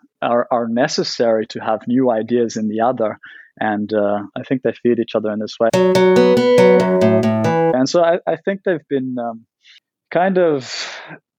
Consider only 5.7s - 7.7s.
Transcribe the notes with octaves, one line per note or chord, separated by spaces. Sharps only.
F#3
F#3
B3
B3
F#3
F#2
A2
A2
E3